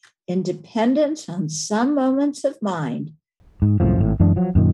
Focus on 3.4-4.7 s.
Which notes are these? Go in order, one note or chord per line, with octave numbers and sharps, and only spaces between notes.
G#2
C2 F#2 A2 F3
G#1 A2
F#2 E3 G#3 D4
F3 F#3
F#2 A#2 D#3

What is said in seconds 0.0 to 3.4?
Independence on some moments of mind